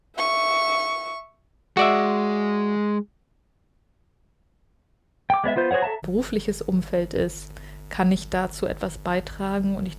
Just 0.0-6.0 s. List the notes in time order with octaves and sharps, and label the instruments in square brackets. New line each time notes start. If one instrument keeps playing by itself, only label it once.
[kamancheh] E5 C#6
[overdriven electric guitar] G#3 [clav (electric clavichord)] F#4 D5 E5
[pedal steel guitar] G5 D6
G#3 B3 C#5 E5
B3 F4 C5 G6
F#4 G#4 C5 C#5 F#5
A4 E5 A5 A#5